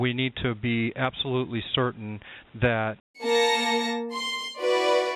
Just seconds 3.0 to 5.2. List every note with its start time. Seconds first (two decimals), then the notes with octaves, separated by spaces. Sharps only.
3.23 A#3 A5 A#6 C#7
4.14 C6
4.60 E4 F#4 B4 D5